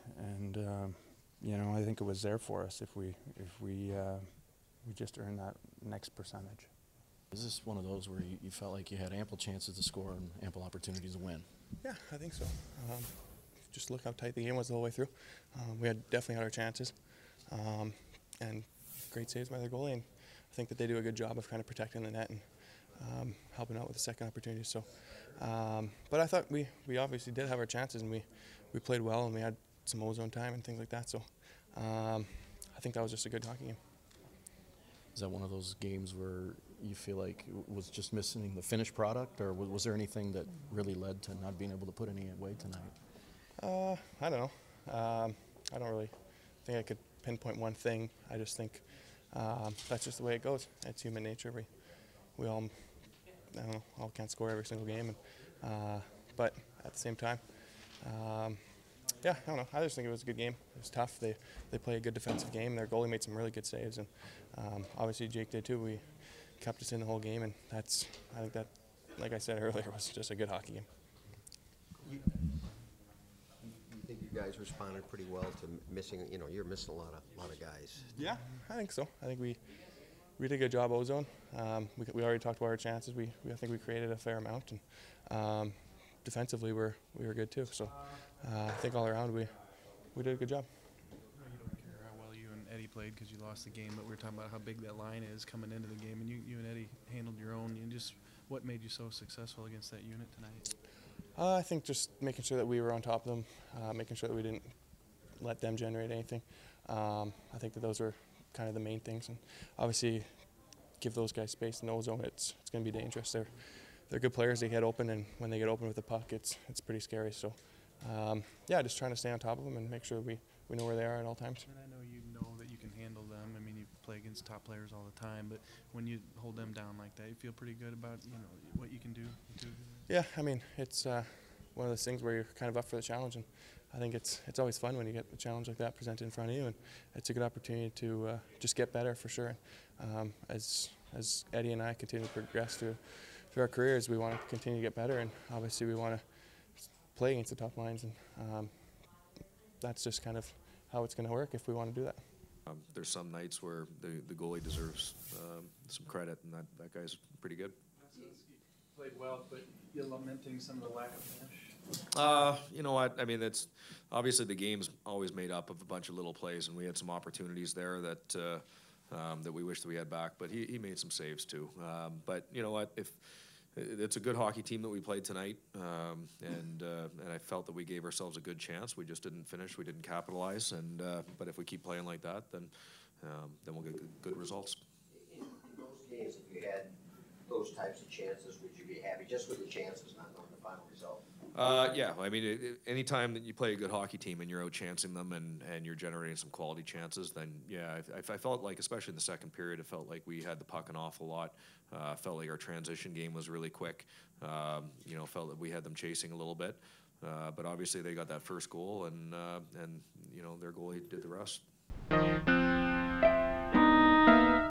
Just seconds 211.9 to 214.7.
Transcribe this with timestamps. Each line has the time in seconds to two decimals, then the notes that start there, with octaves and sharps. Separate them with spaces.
212.11 D#3 F3 D#5
212.47 F3 C4 F#6
213.23 E5 G5
213.74 G#3 B3 D4 D#4
214.27 A#3 B3 E5 F5 F6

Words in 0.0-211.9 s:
and um, you know I think it was there for us if we if we uh, we just earned that next percentage. Is this one of those where you, you felt like you had ample chances to score and ample opportunities to win? Yeah, I think so. Um, just look how tight the game was the whole way through. Um, we had definitely had our chances, um, and great saves by their goalie. And I think that they do a good job of kind of protecting the net and um, helping out with the second opportunity. So, um, but I thought we, we obviously did have our chances, and we, we played well, and we had some ozone time and things like that. So, um, I think that was just a good hockey game. Is that one of those games where you feel like it was just missing the finished product, or was, was there anything that really led to not being able to put any away tonight? Uh, I don't know. Um, I don't really think I could pinpoint one thing. I just think um, that's just the way it goes. It's human nature. We we all I don't know all can't score every single game, and uh, but at the same time, um, yeah, I don't know. I just think it was a good game. It was tough. They they play a good defensive game. Their goalie made some really good saves, and um, obviously Jake did too. We kept us in the whole game, and that's I think that, like I said earlier, was just a good hockey game. Think you guys responded pretty well to missing, you know, you're missing a lot of, lot of guys. Yeah, I think so. I think we we did a good job ozone. Um, we, we already talked about our chances. We, we I think we created a fair amount, and um, defensively we're we were good too. So uh, I think all around we we did a good job. I know you don't care how well you and Eddie played because you lost the game, but we were talking about how big that line is coming into the game, and you, you and Eddie handled your own. And just what made you so successful against that unit tonight? Uh, I think just making sure that we were on top of them, uh, making sure that we didn't let them generate anything. Um, I think that those were kind of the main things, and obviously give those guys space in the zone. It's it's going to be dangerous. They're they're good players. They get open, and when they get open with the puck, it's it's pretty scary. So um, yeah, just trying to stay on top of them and make sure we, we know where they are at all times. And I know you know that you can handle them. I mean, you play against top players all the time, but when you hold them down like that, you feel pretty good about you know what you can do. do. Yeah, I mean it's uh, one of those things where you're kind of up for the challenge, and I think it's it's always fun when you get a challenge like that presented in front of you, and it's a good opportunity to uh, just get better for sure. Um, as as Eddie and I continue to progress through through our careers, we want to continue to get better, and obviously we want to play against the top lines, and um, that's just kind of how it's going to work if we want to do that. Um, there's some nights where the, the goalie deserves um, some credit, and that, that guy's pretty good. Played well, but you're lamenting some of the lack of finish. Uh, you know what? I mean, it's obviously the game's always made up of a bunch of little plays, and we had some opportunities there that uh, um, that we wish that we had back. But he, he made some saves too. Um, but you know what? If it's a good hockey team that we played tonight, um, and uh, and I felt that we gave ourselves a good chance. We just didn't finish. We didn't capitalize. And uh, but if we keep playing like that, then um, then we'll get good, good results. In, those games, if you had those types of chances, would you be happy just with the chances, not knowing the final result? Uh, yeah, I mean, it, it, anytime that you play a good hockey team and you're out chancing them and, and you're generating some quality chances, then yeah, I, I felt like, especially in the second period, it felt like we had the puck an awful lot. Uh, felt like our transition game was really quick. Um, you know, felt that we had them chasing a little bit. Uh, but obviously, they got that first goal, and uh, and you know their goalie did the rest.